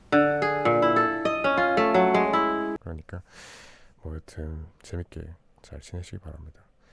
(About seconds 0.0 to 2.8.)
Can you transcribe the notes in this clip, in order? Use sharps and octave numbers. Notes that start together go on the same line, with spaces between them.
D3
G#4
A#2
E4
A4
D#5
C#4
F4
A3
F#3
G#3
E4